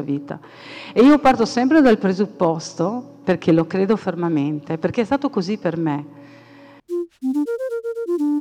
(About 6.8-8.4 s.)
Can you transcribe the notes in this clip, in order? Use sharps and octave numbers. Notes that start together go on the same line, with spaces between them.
F4
C4
D4
A#4
C5
A#4
A#4
A#4
F4
D4